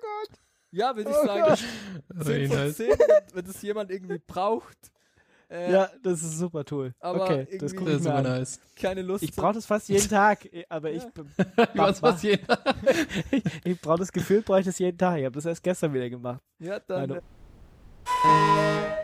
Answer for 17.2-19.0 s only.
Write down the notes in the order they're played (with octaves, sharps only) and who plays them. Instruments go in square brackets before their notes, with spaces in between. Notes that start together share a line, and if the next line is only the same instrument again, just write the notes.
[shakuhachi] B5
[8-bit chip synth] D#3 G#3
[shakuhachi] D#5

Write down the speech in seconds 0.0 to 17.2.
Gott. Ja, würde ich Oh sagen, Also 10 von nice. 10, wenn, wenn das jemand irgendwie braucht. Äh, Ja, das ist super Tool. aber okay, das gucke Das ich ist mir super an. nice. keine Lust. Ich brauche das fast jeden Tag, eh, aber ich, Was mach- passiert? ich brauche das Gefühl, brauche ich das jeden Tag. Ich habe das erst gestern wieder gemacht. ja, dann Meine